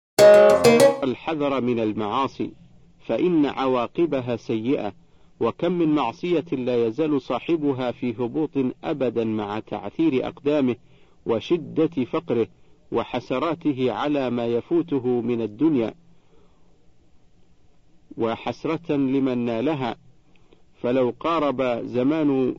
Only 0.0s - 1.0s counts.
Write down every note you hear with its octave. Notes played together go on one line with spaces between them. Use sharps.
F#3 G#3
F#3
F2
D#3 A#3
C#4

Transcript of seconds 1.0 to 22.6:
الحذر من المعاصي. فإن عواقبها سيئة. وكم من معصية لا يزال صاحبها في هبوط أبدا مع تعثير أقدامه وشدة فقره وحسراته على ما يفوته من الدنيا. وحسرة لمن نالها. فلو قارب زمان